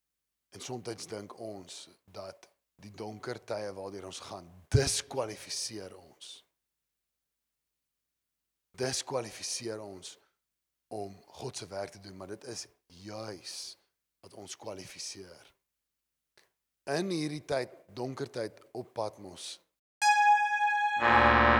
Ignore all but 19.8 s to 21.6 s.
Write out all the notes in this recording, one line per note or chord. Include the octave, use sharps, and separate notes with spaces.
G#5
D2 A#2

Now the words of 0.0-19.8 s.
En soms dink ons dat die donker tye waardeur ons gaan diskwalifiseer ons. Diskwalifiseer ons om God se werk te doen, maar dit is juis wat ons kwalifiseer. In hierdie tyd, donker tyd op Patmos,